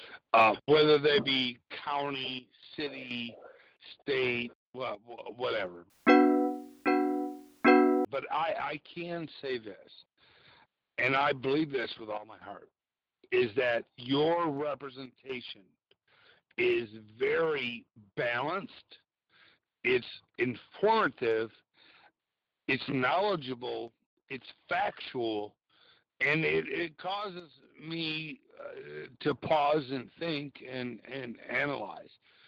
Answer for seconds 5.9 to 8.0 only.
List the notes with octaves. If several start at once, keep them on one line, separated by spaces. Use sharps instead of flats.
B3 D4 F#4 B4 F#5
B3 D4 F#4 B4 F#5
B3 D4 F#4 B4 F#5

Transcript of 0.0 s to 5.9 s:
uh, whether they be county, city, state, wha- whatever.